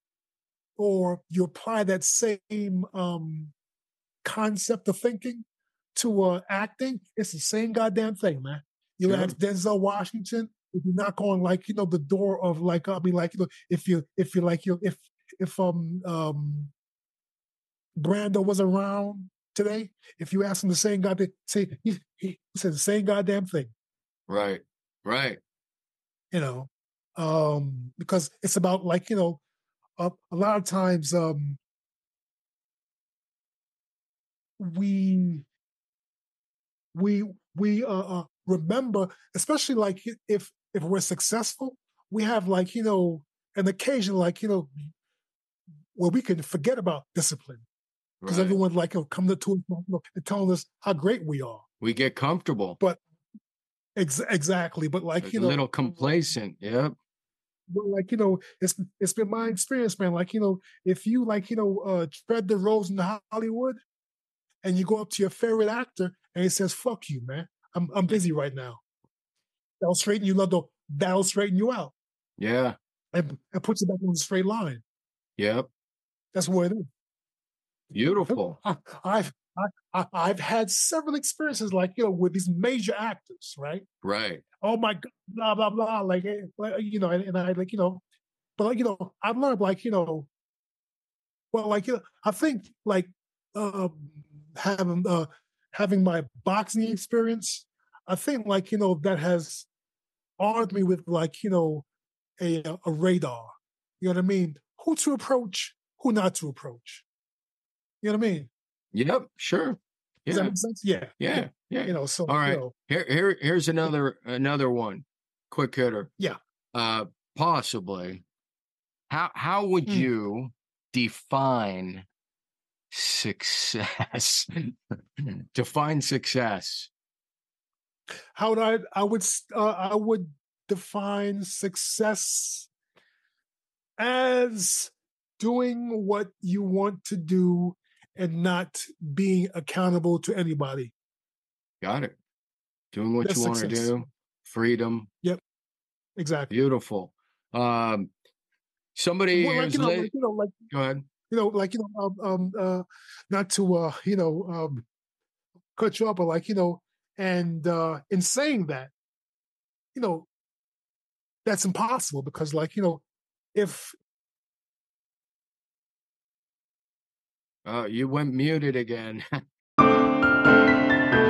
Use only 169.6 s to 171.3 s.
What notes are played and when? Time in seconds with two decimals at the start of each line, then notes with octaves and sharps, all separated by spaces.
169.78 D3 A3 C4 D6
170.23 F6
170.45 D3 A3 C4 F6
170.68 B6
170.90 A6
171.12 B2 A3 G6